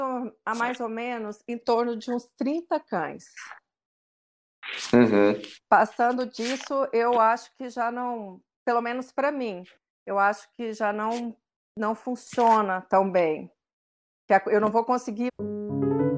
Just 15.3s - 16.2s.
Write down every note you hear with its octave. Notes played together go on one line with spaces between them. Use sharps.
G#3
C#3
G#4
A4
D3 B4